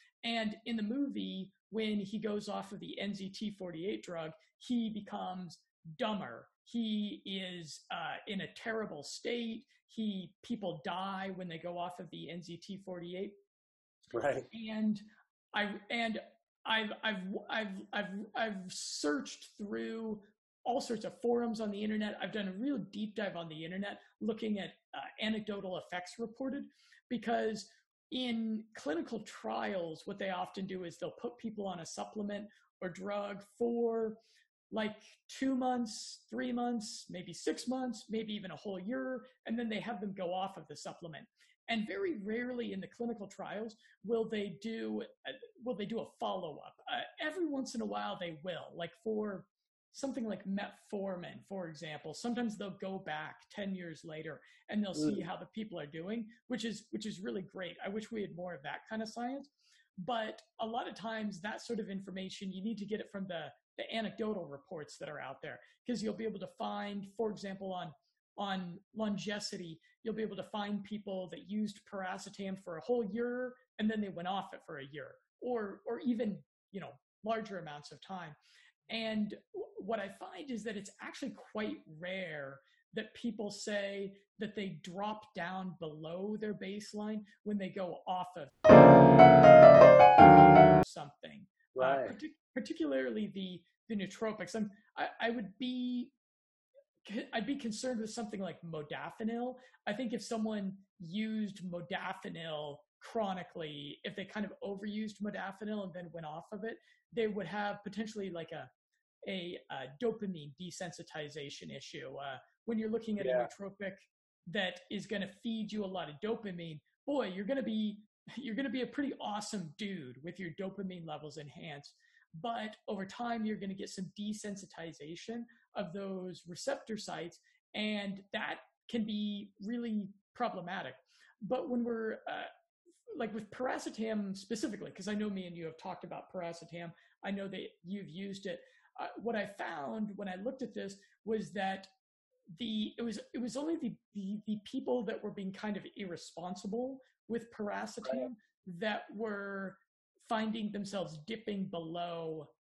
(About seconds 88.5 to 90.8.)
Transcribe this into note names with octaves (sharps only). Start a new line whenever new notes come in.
D#5
D2 C#3 F3 A#3 C5 D5
E5 F#5
D#5 F5
D5 E5
D#5
C5 D5
F#5 G#5
D#2 D3 F#3 F5 G5
F5 G5
E5 F#5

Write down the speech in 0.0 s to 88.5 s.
And in the movie, when he goes off of the NZT48 drug, he becomes dumber he is uh, in a terrible state. He people die when they go off of the NZT 48. Right. And I and I've I've I've I've I've searched through all sorts of forums on the internet. I've done a real deep dive on the internet looking at uh, anecdotal effects reported because in clinical trials, what they often do is they'll put people on a supplement or drug for like two months, three months, maybe six months, maybe even a whole year, and then they have them go off of the supplement. And very rarely in the clinical trials will they do uh, will they do a follow up. Uh, every once in a while they will, like for something like metformin, for example. Sometimes they'll go back ten years later and they'll see mm. how the people are doing, which is which is really great. I wish we had more of that kind of science. But a lot of times, that sort of information, you need to get it from the the anecdotal reports that are out there. Because you'll be able to find for example on on longevity you'll be able to find people that used piracetam for a whole year and then they went off it for a year or or even you know larger amounts of time. And what i find is that it's actually quite rare that people say that they drop down below their baseline when they go off of